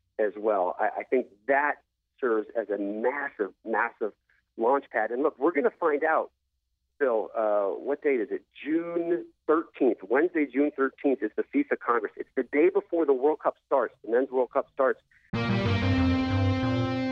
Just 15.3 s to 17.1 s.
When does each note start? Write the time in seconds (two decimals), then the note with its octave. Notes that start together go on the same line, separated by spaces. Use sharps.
15.34 A#2 A#3
15.49 A#2 G3
15.65 G2 A#3
15.82 G2 C4
15.98 F2
16.30 G2
16.63 A#2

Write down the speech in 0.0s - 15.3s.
as well. I, I think that serves as a massive, massive launch pad. And look, we're going to find out, Phil, uh, what date is it? June 13th. Wednesday, June 13th is the FIFA Congress. It's the day before the World Cup starts, the Men's World Cup starts